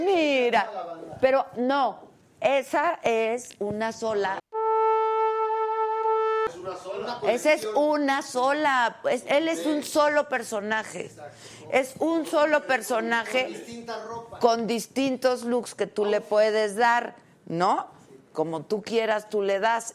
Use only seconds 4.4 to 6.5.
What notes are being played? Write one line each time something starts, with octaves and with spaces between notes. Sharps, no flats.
A4
A4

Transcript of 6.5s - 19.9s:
Es una sola. Esa es una sola. es- él es un solo personaje. Es un solo personaje Distinta ropa. con distintos looks que tú le puedes dar, ¿no? Como tú quieras, tú le das.